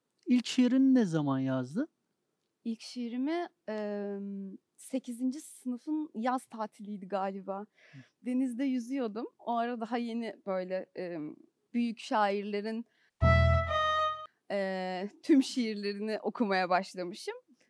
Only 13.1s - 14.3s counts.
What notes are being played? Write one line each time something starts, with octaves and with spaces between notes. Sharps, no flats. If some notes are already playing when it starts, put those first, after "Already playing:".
E2 B2 F#3 A3 E5
D#5